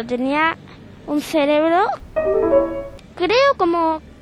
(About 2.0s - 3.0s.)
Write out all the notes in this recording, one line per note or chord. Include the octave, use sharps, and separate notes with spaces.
D#5
G4
A4
E4
C#5